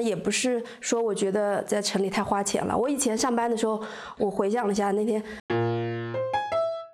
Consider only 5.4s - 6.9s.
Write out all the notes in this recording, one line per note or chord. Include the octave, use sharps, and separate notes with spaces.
A#2
C5
G#5
E5